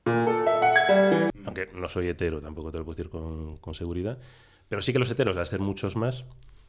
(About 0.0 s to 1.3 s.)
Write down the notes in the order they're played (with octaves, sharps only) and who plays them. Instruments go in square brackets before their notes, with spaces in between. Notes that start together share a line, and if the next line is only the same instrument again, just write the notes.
[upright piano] A#2
A4
E5
F#5
G#6
G3
E3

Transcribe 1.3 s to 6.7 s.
aunque no soy hetero, tampoco te lo puedo decir con, con seguridad, pero sí que los heteros, al ser muchos más,